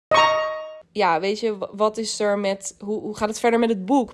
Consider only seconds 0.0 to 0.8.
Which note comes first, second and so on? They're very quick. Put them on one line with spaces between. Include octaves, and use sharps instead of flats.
D#5 C#6 A#5